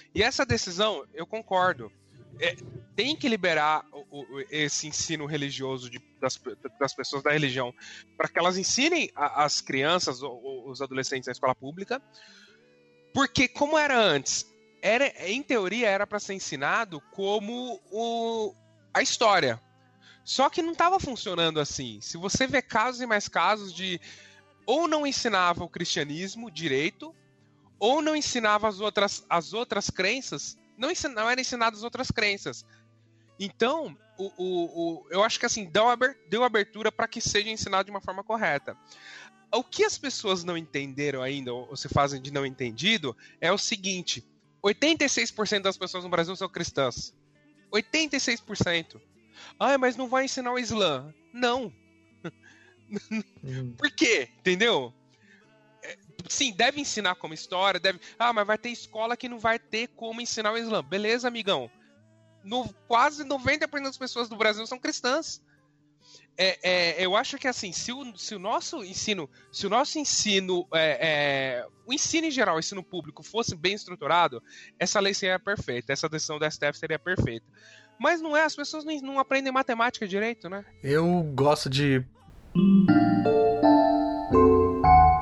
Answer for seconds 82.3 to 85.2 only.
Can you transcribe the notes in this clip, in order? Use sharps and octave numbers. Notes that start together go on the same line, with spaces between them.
F3 G3
A#2 D4 D#4 F5 G5 F6
A4 D5 F5
D4 E5 F5 G5 A5
A#1 F2 C4 F#4 A4 C6
G1 D#2 F#5 G#5 C6 C#7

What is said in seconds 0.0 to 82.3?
E essa decisão, eu concordo. É, tem que liberar o, o, esse ensino religioso de, das, das, pessoas da religião para que elas ensinem a, as crianças, ou, os adolescentes na escola pública. Porque, como era antes, era, em teoria, era para ser ensinado como o, a história. Só que não estava funcionando assim. Se você vê casos e mais casos de ou não ensinava o cristianismo direito, ou não ensinava as outras, as outras crenças, não, ensin, não era ensinado as outras crenças. Então, o, o, o, eu acho que assim, deu, deu abertura para que seja ensinado de uma forma correta. O que as pessoas não entenderam ainda, ou se fazem de não entendido, é o seguinte: 86% das pessoas no Brasil são cristãs. 86%. Ah, mas não vai ensinar o Islã. Não. Por quê? Entendeu? Sim, deve ensinar como história, deve. Ah, mas vai ter escola que não vai ter como ensinar o Islã. Beleza, amigão. No, quase 90% das pessoas do Brasil são cristãs. É, é, eu acho que assim, se o, se o nosso ensino, se o nosso ensino, é, é o ensino em geral, o ensino público fosse bem estruturado, essa lei seria perfeita, essa decisão do STF seria perfeita. Mas não é, as pessoas não, não aprendem matemática direito, né? Eu gosto de